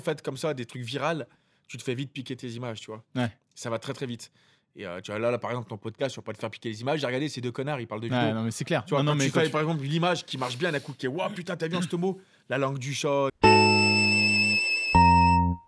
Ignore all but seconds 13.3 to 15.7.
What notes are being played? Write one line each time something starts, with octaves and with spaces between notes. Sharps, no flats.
G#2 F#4 A4 E7
F2 A#5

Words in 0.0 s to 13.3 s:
fait comme ça, des trucs virales, tu te fais vite piquer tes images, tu vois. Ouais. Ça va très très vite. Et euh, tu vois là, là, par exemple, ton podcast, sur pas te faire piquer les images. J'ai regardé ces deux connards, ils parlent de vidéo. Non, mais c'est clair. Tu vois, non, non, quand mais tu fais tu- par exemple une image qui marche bien d'un coup, qui est waouh putain, t'as vu en stomo La langue du chat,